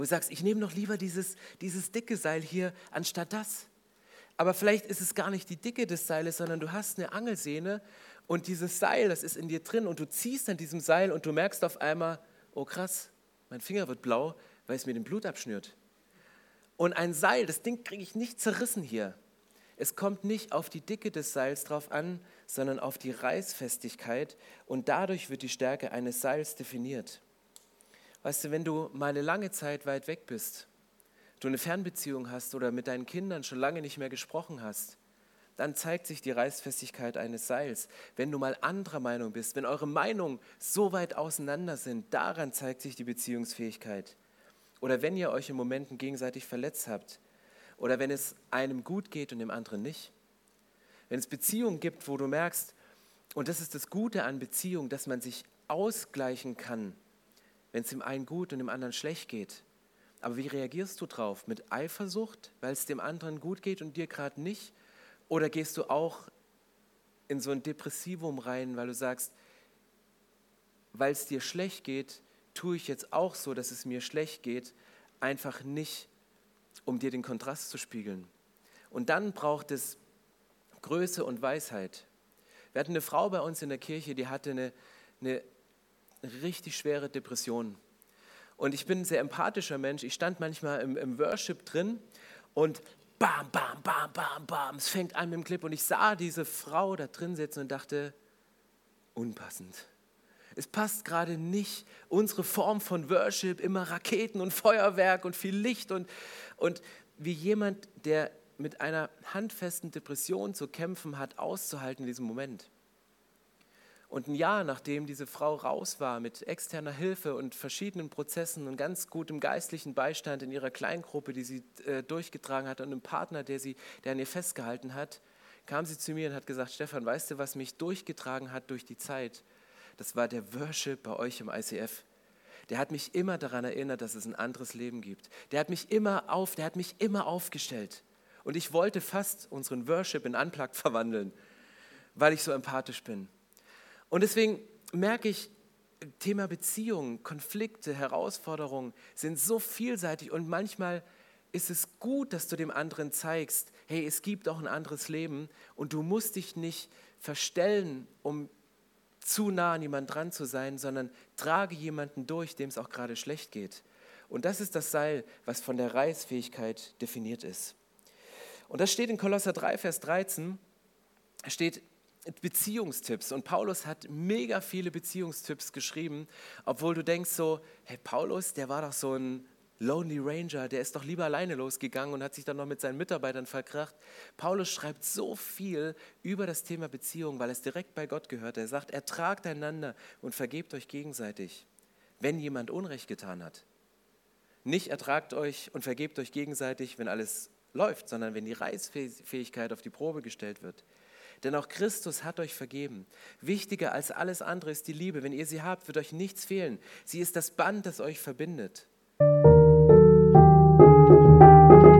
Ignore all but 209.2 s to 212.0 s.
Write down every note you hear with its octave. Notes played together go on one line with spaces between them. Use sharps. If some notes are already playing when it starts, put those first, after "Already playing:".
Already playing: D3 D5
D#2 A#4
F#3 A4
D#2 G4
D3 G#4
G#4
D#2
G4
F#3 G#4
G#4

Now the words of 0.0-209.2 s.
du sagst, ich nehme doch lieber dieses, dieses dicke Seil hier anstatt das. Aber vielleicht ist es gar nicht die Dicke des Seiles, sondern du hast eine Angelsehne und dieses Seil, das ist in dir drin und du ziehst an diesem Seil und du merkst auf einmal, oh krass, mein Finger wird blau, weil es mir den Blut abschnürt. Und ein Seil, das Ding kriege ich nicht zerrissen hier. Es kommt nicht auf die Dicke des Seils drauf an, sondern auf die Reißfestigkeit und dadurch wird die Stärke eines Seils definiert. Weißt du, wenn du mal eine lange Zeit weit weg bist, du eine Fernbeziehung hast oder mit deinen Kindern schon lange nicht mehr gesprochen hast, dann zeigt sich die Reißfestigkeit eines Seils. Wenn du mal anderer Meinung bist, wenn eure Meinungen so weit auseinander sind, daran zeigt sich die Beziehungsfähigkeit. Oder wenn ihr euch in Momenten gegenseitig verletzt habt. Oder wenn es einem gut geht und dem anderen nicht. Wenn es Beziehungen gibt, wo du merkst, und das ist das Gute an Beziehungen, dass man sich ausgleichen kann, wenn es dem einen gut und dem anderen schlecht geht. Aber wie reagierst du drauf? Mit Eifersucht, weil es dem anderen gut geht und dir gerade nicht? Oder gehst du auch in so ein Depressivum rein, weil du sagst, weil es dir schlecht geht, tue ich jetzt auch so, dass es mir schlecht geht, einfach nicht, um dir den Kontrast zu spiegeln. Und dann braucht es Größe und Weisheit. Wir hatten eine Frau bei uns in der Kirche, die hatte eine, eine richtig schwere Depression. Und ich bin ein sehr empathischer Mensch. Ich stand manchmal im, im Worship drin und bam, bam, bam, bam, bam. Es fängt an mit dem Clip und ich sah diese Frau da drin sitzen und dachte, unpassend. Es passt gerade nicht unsere Form von Worship, immer Raketen und Feuerwerk und viel Licht und, und wie jemand, der mit einer handfesten Depression zu kämpfen hat, auszuhalten in diesem Moment. Und ein Jahr nachdem diese Frau raus war mit externer Hilfe und verschiedenen Prozessen und ganz gutem geistlichen Beistand in ihrer Kleingruppe, die sie äh, durchgetragen hat und einem Partner, der, sie, der an ihr festgehalten hat, kam sie zu mir und hat gesagt, Stefan, weißt du, was mich durchgetragen hat durch die Zeit? Das war der Worship bei euch im ICF. Der hat mich immer daran erinnert, dass es ein anderes Leben gibt. Der hat mich immer auf, der hat mich immer aufgestellt. Und ich wollte fast unseren Worship in Unplugged verwandeln, weil ich so empathisch bin. Und deswegen merke ich, Thema Beziehungen, Konflikte, Herausforderungen sind so vielseitig und manchmal ist es gut, dass du dem anderen zeigst, hey, es gibt auch ein anderes Leben und du musst dich nicht verstellen, um zu nah an jemand dran zu sein, sondern trage jemanden durch, dem es auch gerade schlecht geht. Und das ist das Seil, was von der Reißfähigkeit definiert ist. Und das steht in Kolosser 3, Vers 13, steht, Beziehungstipps. Und Paulus hat mega viele Beziehungstipps geschrieben, obwohl du denkst so, hey Paulus, der war doch so ein Lonely Ranger, der ist doch lieber alleine losgegangen und hat sich dann noch mit seinen Mitarbeitern verkracht. Paulus schreibt so viel über das Thema Beziehung, weil es direkt bei Gott gehört. Er sagt, ertragt einander und vergebt euch gegenseitig, wenn jemand Unrecht getan hat. Nicht ertragt euch und vergebt euch gegenseitig, wenn alles läuft, sondern wenn die Reißfähigkeit auf die Probe gestellt wird. Denn auch Christus hat euch vergeben. Wichtiger als alles andere ist die Liebe. Wenn ihr sie habt, wird euch nichts fehlen. Sie ist das Band, das euch verbindet.